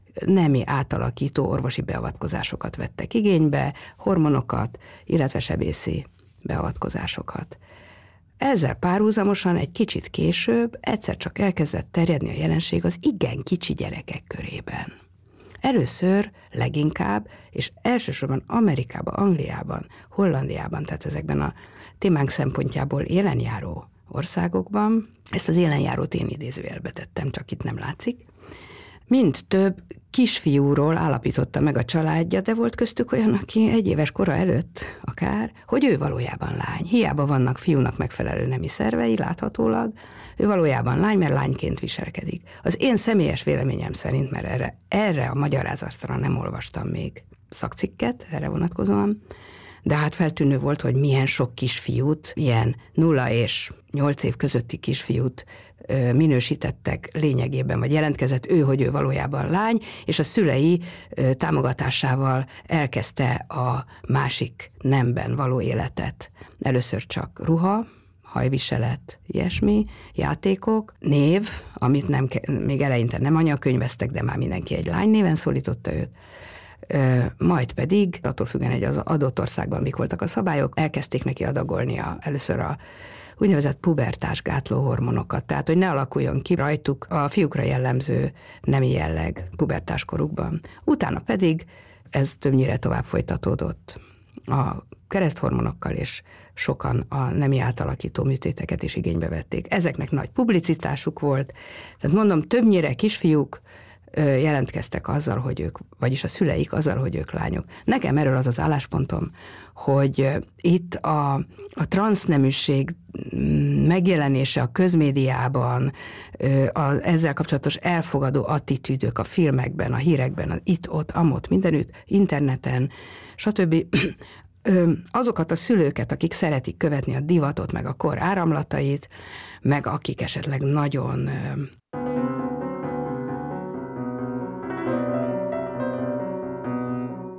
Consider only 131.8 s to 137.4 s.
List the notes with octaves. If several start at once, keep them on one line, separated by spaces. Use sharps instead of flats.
D2 B3
B3
C3 C4
D2 B3
F#3 C4
D2 B3
C3
D2
F#3
C2
B2
C2
F#3
C2 E4
F#4
E4
B2 C5
D5
C2
E5
D5
F#3
C2 E5
D5
B2
C5
C2 D5
F#3
C2
B2
C2
F#3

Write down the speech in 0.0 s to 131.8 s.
nemi átalakító orvosi beavatkozásokat vettek igénybe, hormonokat, illetve sebészi beavatkozásokat. Ezzel párhuzamosan egy kicsit később egyszer csak elkezdett terjedni a jelenség az igen kicsi gyerekek körében. Először leginkább, és elsősorban Amerikában, Angliában, Hollandiában, tehát ezekben a témánk szempontjából élenjáró országokban, ezt az élenjárót én idézőjelbe tettem, csak itt nem látszik, mind több kisfiúról állapította meg a családja, de volt köztük olyan, aki egy éves kora előtt akár, hogy ő valójában lány. Hiába vannak fiúnak megfelelő nemi szervei, láthatólag, ő valójában lány, mert lányként viselkedik. Az én személyes véleményem szerint, mert erre, erre a magyarázatra nem olvastam még szakcikket, erre vonatkozóan, de hát feltűnő volt, hogy milyen sok kisfiút, ilyen nulla és nyolc év közötti kisfiút minősítettek lényegében, vagy jelentkezett ő, hogy ő valójában lány, és a szülei támogatásával elkezdte a másik nemben való életet. Először csak ruha, hajviselet, ilyesmi, játékok, név, amit nem, még eleinte nem anyakönyveztek, de már mindenki egy lány néven szólította őt, majd pedig, attól függően egy az adott országban mik voltak a szabályok, elkezdték neki adagolni a, először a úgynevezett pubertás gátló hormonokat, tehát hogy ne alakuljon ki rajtuk a fiúkra jellemző nemi jelleg pubertás korukban. Utána pedig ez többnyire tovább folytatódott a kereszthormonokkal, és sokan a nemi átalakító műtéteket is igénybe vették. Ezeknek nagy publicitásuk volt, tehát mondom, többnyire kisfiúk jelentkeztek azzal, hogy ők, vagyis a szüleik azzal, hogy ők lányok. Nekem erről az az álláspontom, hogy itt a, a transzneműség mm, megjelenése a közmédiában, a ezzel kapcsolatos elfogadó attitűdök a filmekben, a hírekben, itt, ott, amott, mindenütt, interneten, stb azokat a szülőket, akik szeretik követni a divatot, meg a kor áramlatait, meg akik esetleg nagyon